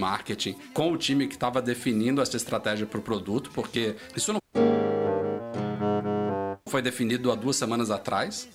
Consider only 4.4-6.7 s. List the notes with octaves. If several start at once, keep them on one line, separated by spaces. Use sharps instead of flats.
G#2 D#3 A#3 C#4 G4
G2
G#2
A#2
G#2 C3 F3 G#3
G#2
G#2
G2